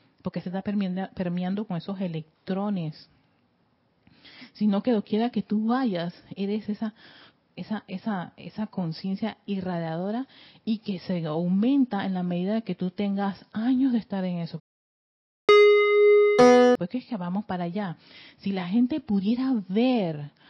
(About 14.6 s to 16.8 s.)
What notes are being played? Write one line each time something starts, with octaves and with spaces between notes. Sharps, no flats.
G#4
B3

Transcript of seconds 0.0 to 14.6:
porque se está permeando, con esos electrones, sino que quiera que tú vayas, eres esa esa, esa, esa conciencia irradiadora y que se aumenta en la medida que tú tengas años de estar en eso.